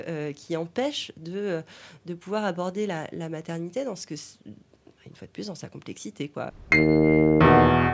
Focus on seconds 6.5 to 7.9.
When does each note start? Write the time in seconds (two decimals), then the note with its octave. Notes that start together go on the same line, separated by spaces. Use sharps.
6.72 D#2 C7
7.41 E2 B2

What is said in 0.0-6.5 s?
qui empêche de de pouvoir aborder la, la maternité dans ce que une fois de plus dans sa complexité quoi.